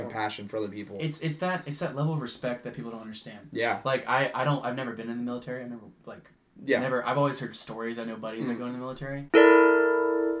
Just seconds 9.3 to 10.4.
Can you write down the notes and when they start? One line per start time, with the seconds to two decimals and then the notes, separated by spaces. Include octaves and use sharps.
9.34 E4 A4 A#4 D5